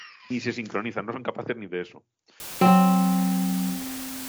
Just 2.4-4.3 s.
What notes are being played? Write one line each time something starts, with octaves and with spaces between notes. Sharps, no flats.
F#3 C4